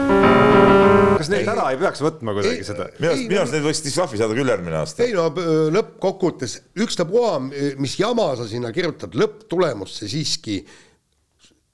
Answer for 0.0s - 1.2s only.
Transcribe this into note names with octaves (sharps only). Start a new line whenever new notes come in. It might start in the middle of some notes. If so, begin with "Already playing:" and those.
Already playing: C#4
G3
A#1
C#3
G3
G3
G#2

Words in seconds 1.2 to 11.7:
kas neid ära ei peaks võtma kuidagi seda? minu arust, minu arust neid võiks trahvi saada küll järgmine aasta. ei no lõppkokkuvõttes ükstapuha, mis jama sa sinna kirjutad, lõpptulemusse siiski